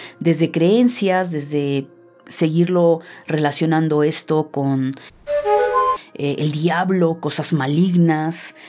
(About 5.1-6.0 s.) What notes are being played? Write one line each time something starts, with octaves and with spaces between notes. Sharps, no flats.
D5
G#4
B4
C6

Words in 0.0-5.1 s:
desde creencias, desde seguirlo relacionando esto con